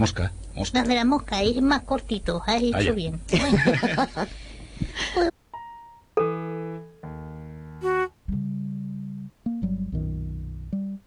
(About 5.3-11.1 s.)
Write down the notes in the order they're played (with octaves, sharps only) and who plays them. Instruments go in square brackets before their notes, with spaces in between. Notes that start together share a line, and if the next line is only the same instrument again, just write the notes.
[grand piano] A#5
[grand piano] E3 D6 D#7 [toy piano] A4
[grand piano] D#2
[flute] F#4
[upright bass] C#3 G3
[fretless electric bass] A#3
G1 F#3 G3
B1 F#2 A#2 D#3
G3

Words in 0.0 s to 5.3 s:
mosca. Mosca. La de la mosca es más cortito, has hecho Ah, ya. bien. Pues